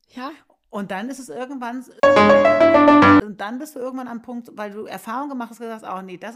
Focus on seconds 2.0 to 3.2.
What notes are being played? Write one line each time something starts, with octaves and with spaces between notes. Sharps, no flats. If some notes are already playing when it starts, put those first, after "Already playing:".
C#5
G#3
C#5
E5
E4
D4
D4
G2